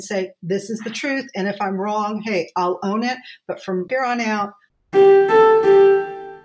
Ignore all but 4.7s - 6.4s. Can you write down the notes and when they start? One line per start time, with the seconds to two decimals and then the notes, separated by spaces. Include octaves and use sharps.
4.94 G4
5.29 A4
5.64 G4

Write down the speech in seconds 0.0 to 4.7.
say, this is the truth. And if I'm wrong, hey, I'll own it. But from here on out,